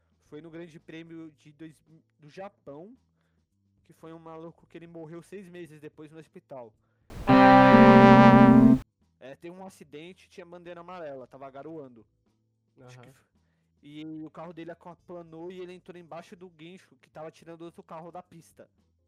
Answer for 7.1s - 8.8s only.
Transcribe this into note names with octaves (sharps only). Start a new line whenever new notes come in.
C3 G3 C4 G5
A3 A#3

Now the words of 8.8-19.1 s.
É, tem um acidente, tinha bandeira amarela, tava garoando. Acho que E o carro dele aplanou e ele entrou embaixo do guincho que tava tirando outro carro da pista